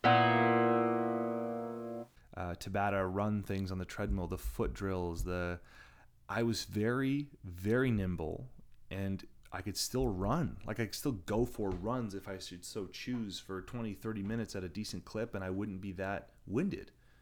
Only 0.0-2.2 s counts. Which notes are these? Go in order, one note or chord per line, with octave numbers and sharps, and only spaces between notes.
A#2 A#3 B3 E4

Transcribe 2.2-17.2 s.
uh, Tabata run things on the treadmill, the foot drills, the I was very very nimble, and I could still run. Like I could still go for runs if I should so choose for 20, 30 minutes at a decent clip, and I wouldn't be that winded.